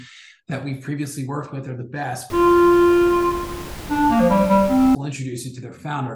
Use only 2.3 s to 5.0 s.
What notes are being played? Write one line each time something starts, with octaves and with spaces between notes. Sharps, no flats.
F4
D4
A#3
F3
G3
G3
C4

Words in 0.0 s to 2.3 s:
that we've previously worked with are the best.